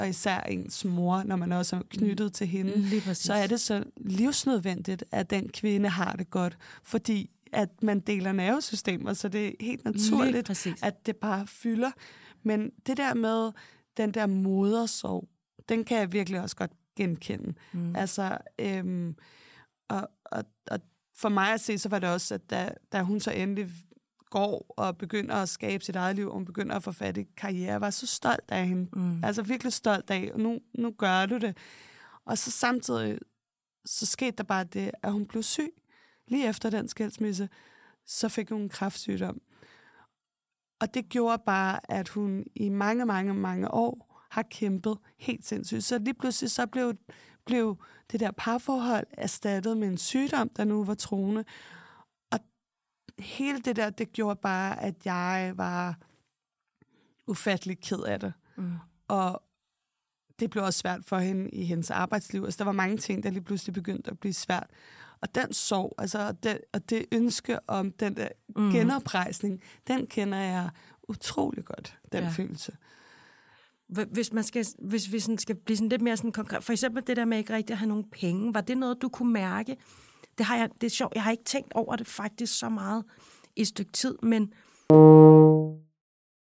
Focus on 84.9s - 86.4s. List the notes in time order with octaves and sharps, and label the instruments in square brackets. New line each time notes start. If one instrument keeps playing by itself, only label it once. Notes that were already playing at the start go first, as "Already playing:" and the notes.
Already playing: [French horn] D#3